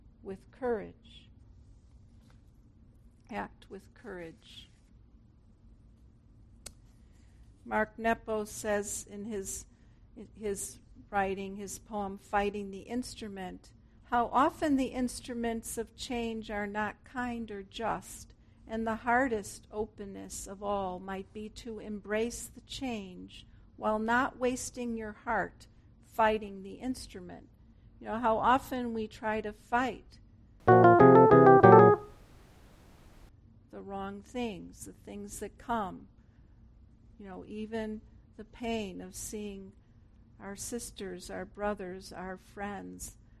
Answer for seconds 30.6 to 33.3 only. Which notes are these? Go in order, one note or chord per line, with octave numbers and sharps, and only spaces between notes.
A#2 F3 F#4
F4
C3 F3 G#4
A4
C3 E3 G#4
G4
A#2 F#3 G4
A4
G#4